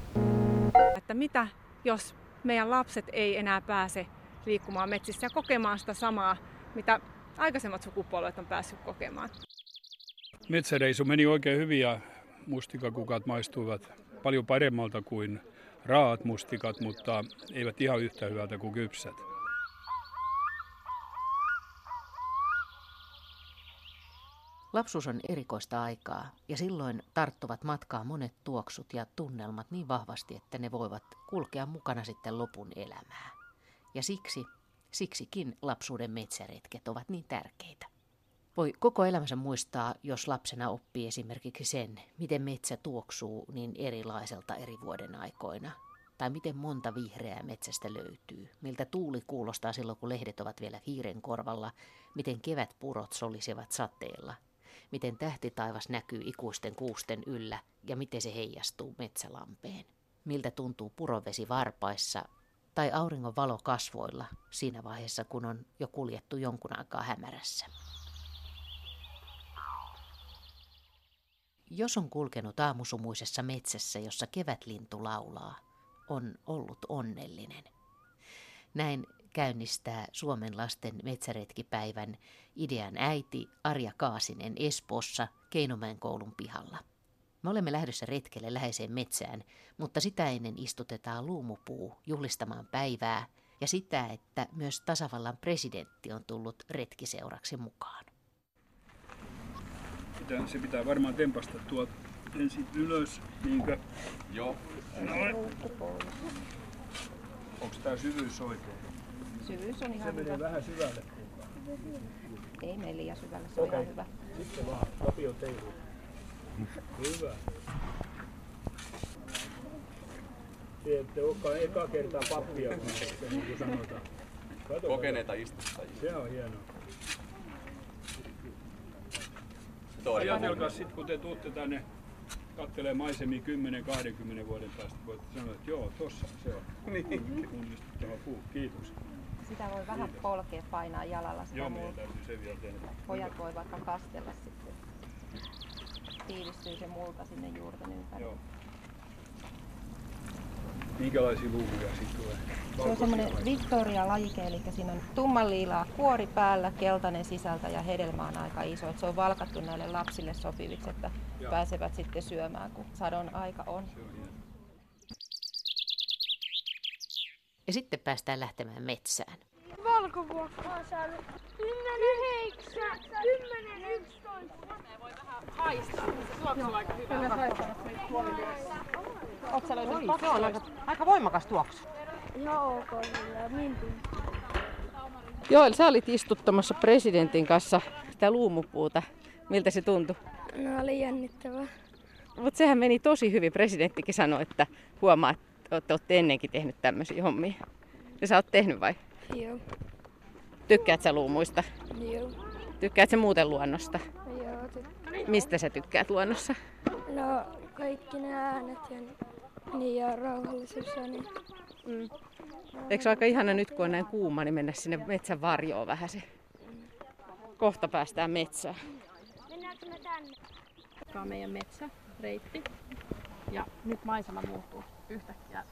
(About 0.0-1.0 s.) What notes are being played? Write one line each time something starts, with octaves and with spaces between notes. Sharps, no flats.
A#2 G#3
A#4 C5 F#5